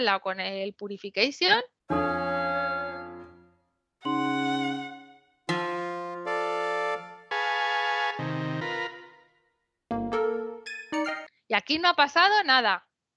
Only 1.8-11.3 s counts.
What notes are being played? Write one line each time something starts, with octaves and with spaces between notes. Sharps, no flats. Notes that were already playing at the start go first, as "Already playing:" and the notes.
F2 C#4 D4 A4 C#5 F5
C#3 D#4 F#5 C6 F#7
F3 F4
A4 D5 F5
G#4 B4 F5 G#5 A5 C#6
C3 D#3
F4 A#4 B4
G1 A#3
A#3 A4 A#4
G#6 A6 D#7
D#4 D5 A#5 C#7
D#5 G5 F6 C7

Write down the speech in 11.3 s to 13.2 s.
y aquí no ha pasado nada